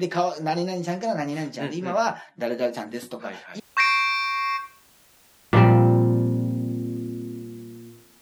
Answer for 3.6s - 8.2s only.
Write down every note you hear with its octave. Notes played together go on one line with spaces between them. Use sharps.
C#6 G6 A#6 C7 D7
A#2 F3 G3 C4